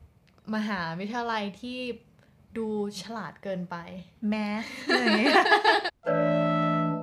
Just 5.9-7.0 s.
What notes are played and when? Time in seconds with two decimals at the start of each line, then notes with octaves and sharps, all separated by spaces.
6.06 E3 A3 D4 B4 C#5 D5 E5
6.62 D#5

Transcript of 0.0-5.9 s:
มหาวิทยาลัยที่ดูฉลาดเกินไปแมสอะไรอย่างเงี้ย